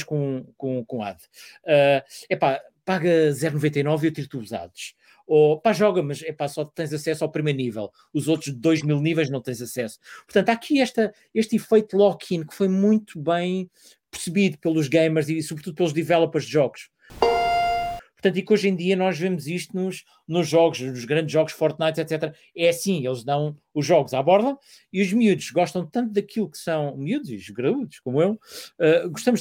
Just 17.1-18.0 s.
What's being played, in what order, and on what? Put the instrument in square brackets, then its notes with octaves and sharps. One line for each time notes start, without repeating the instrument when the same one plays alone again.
[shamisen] A#4 [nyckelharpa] F5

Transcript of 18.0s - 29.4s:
Portanto, e que hoje em dia nós vemos isto nos, nos jogos, nos grandes jogos Fortnite, etc. É assim, eles dão os jogos à borda e os miúdos gostam tanto daquilo que são miúdos os graúdos, como eu, uh, gostamos